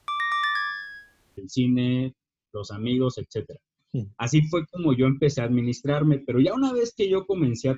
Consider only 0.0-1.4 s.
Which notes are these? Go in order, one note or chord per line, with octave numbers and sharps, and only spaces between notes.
D6
A#6
D6
A6
G#6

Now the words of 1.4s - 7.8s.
el cine, los amigos, etcétera. Así fue como yo empecé a administrarme, pero ya una vez que yo comencé a